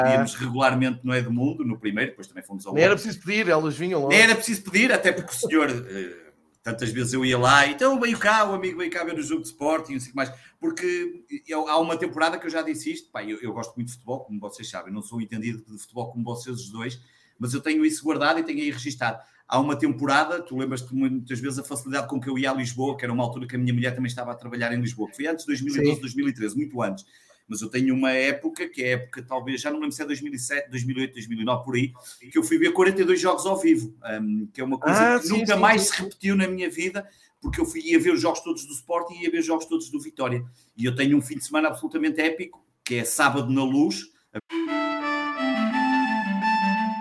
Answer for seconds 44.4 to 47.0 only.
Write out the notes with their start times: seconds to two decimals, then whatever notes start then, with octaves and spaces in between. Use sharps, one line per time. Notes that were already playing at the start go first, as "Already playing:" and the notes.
44.51 E4
44.68 D4 E5
45.03 D5
45.37 C4 E5
45.56 A3
45.73 C4 A5
46.07 A3
46.24 G3
46.42 A3 A5
46.60 G3
46.76 A3